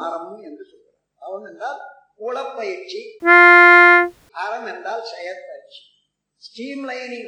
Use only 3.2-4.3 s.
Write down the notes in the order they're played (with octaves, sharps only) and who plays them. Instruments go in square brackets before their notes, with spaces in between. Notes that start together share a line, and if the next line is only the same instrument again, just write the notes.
[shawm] F4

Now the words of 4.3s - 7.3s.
அறம் என்றால் செயற்பயிற்சி. Streamlining